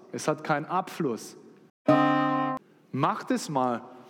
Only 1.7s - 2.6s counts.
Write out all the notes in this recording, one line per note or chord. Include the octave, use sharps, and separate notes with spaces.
D3 C4 D#5 D#6